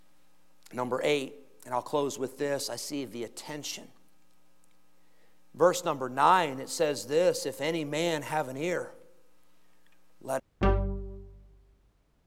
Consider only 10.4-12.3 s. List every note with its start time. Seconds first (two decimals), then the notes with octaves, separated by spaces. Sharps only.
10.61 G1 G3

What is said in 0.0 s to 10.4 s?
number eight and I'll close with this I see the attention. Verse number nine, it says this If any man have an ear, let